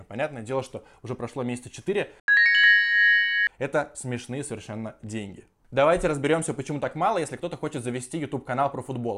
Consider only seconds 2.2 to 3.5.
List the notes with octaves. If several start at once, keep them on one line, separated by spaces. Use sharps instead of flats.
G#6
A#6
C#7
F#7
A#6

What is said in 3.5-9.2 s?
Это смешные совершенно деньги. Давайте разберемся, почему так мало, если кто-то хочет завести YouTube канал про футбол.